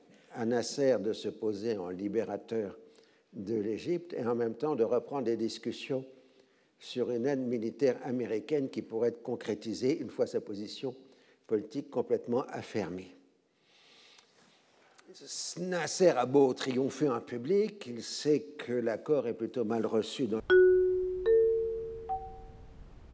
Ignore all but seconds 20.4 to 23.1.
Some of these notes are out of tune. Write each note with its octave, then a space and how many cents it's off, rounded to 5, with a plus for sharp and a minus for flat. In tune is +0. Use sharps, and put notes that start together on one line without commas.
F#4 -10
A4 +45
G5 -40